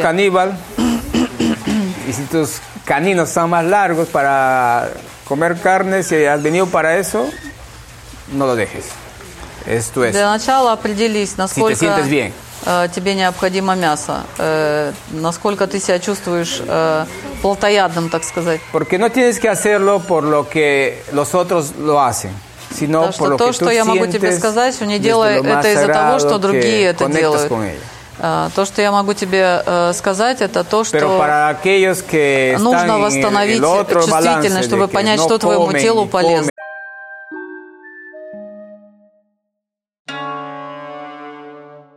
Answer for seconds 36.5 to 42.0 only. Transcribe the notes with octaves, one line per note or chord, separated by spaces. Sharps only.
D#5 G5 C6 G6
D#4 F#4 A5
A6
D#5
G#3
D3 C#4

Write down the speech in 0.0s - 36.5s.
caníbal y si tus caninos son más largos para comer carne, si has venido para eso, no lo dejes. Esto es. Для начала определись, насколько sientes bien. э, тебе необходимо мясо, э, насколько ты себя чувствуешь э, плотоядным, так сказать. Porque no tienes que hacerlo por lo que los otros lo hacen, sino Потому por что lo то, que что я могу тебе сказать, не делай это из-за того, что другие это делают. А, То, что я могу тебе э, сказать, это то, что нужно восстановить чувствительность, чтобы понять, no что твоему телу полезно.